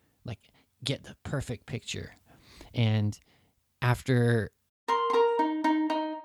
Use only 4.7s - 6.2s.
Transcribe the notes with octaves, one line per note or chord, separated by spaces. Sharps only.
A#4 C6
C6
A#4 A#5
D#4
D#4
D#4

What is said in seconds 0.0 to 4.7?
like, get the perfect picture. And after